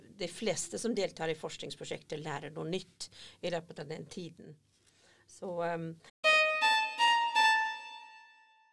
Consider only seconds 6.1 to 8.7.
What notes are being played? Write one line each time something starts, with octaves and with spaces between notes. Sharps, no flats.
D#5
A5
A#5
A5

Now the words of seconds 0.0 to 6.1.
de fleste som deltar i forskningsprosjekter, lærer noe nytt i løpet av den tiden. Så um,